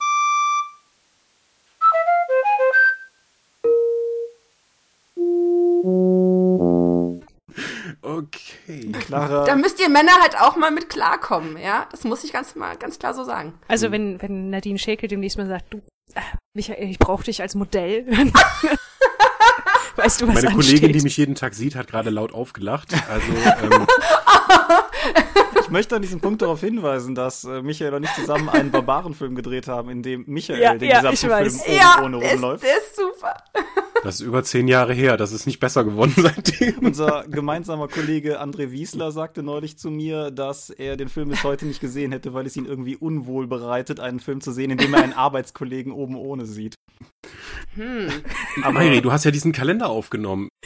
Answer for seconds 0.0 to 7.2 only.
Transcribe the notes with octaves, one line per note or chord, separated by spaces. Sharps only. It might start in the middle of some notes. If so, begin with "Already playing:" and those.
D6
E6
E5
F5
C5
G#5
C5
G6
A#4
F4
F#3
F2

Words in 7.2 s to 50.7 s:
Okay. Klarer. da müsst ihr Männer halt auch mal mit klarkommen, ja. Das muss ich ganz mal ganz klar so sagen. Also wenn, wenn Nadine Schäkel demnächst mal sagt, du, Michael, ich brauche dich als Modell. weißt du, was Meine ansteht? Kollegin, die mich jeden Tag sieht, hat gerade laut aufgelacht. Also, ähm, Ich möchte an diesem Punkt darauf hinweisen, dass äh, Michael und ich zusammen einen Barbarenfilm gedreht haben, in dem Michael Ja, den ja, gesamten ich Film weiß. oben ja, ohne rumläuft. der ist super. Das ist über zehn Jahre her. Das ist nicht besser geworden seitdem. Unser gemeinsamer Kollege André Wiesler sagte neulich zu mir, dass er den Film bis heute nicht gesehen hätte, weil es ihn irgendwie unwohl bereitet, einen Film zu sehen, in dem er einen Arbeitskollegen oben ohne sieht. Hm. Aber Mayri, du hast ja diesen Kalender aufgenommen.